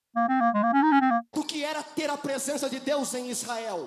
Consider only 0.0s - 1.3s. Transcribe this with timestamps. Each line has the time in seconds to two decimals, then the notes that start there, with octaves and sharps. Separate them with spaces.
0.16 A#3
0.29 C4
0.40 A#3
0.54 G#3
0.63 A#3
0.73 C#4
0.82 D#4
0.91 C#4
1.01 C4
1.10 A#3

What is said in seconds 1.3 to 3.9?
do que era ter a presença de Deus em Israel.